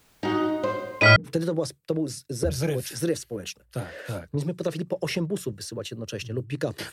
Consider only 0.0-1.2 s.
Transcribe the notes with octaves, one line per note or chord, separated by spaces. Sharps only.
D#4 F#4
C5
A2 E4 D#5 F6 B6 D#7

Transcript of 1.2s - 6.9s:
Wtedy to, była, to był zryw, zryw. Społeczny, zryw społeczny. Tak, tak. Więc my potrafili po 8 busów wysyłać jednocześnie lub pick-upów.